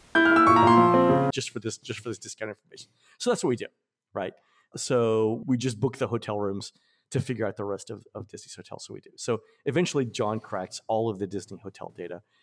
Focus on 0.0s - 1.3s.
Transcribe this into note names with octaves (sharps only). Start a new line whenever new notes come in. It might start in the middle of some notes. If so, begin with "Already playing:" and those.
E4 G6
F6
E4
E6
A#2 C#6
A#5
A#2 C6
F3
C4
C#3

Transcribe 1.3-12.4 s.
Just for this, just for this discount information. So that's what we do, right? So we just book the hotel rooms to figure out the rest of, of Disney's hotel. So we do. So eventually, John cracks all of the Disney hotel data,